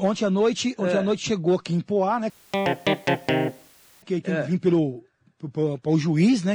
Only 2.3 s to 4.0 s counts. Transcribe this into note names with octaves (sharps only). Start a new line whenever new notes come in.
G3
C#3 F3
D#3 G3
C#3 F3
C3 D#3